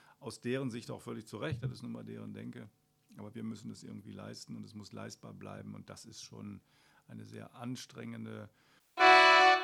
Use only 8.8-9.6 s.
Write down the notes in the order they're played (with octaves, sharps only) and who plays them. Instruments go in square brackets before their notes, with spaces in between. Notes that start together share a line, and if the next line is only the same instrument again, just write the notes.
[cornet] E4 [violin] F#4 [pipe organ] D5 F#5